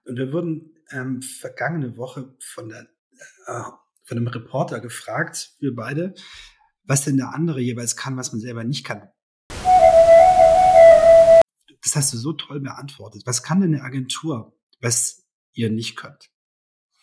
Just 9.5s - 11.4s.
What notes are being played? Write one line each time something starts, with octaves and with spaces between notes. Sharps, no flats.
F#5
E5
E5
E5
F#5
E5
F#5
E5
D#5
E5
E5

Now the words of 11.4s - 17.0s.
das hast du so toll beantwortet. Was kann denn eine Agentur, was ihr nicht könnt?